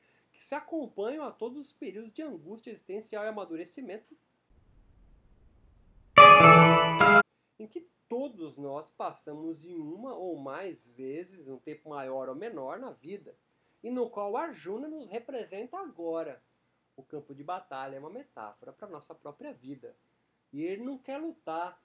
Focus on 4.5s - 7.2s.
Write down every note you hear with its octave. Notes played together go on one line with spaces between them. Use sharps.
G#4 D5
E3 A4
B5
G#3 E4 F5 F6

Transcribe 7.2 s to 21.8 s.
em que todos nós passamos em uma ou mais vezes, um tempo maior ou menor, na vida, e no qual Arjuna nos representa agora. O campo de batalha é uma metáfora para a nossa própria vida. E ele não quer lutar.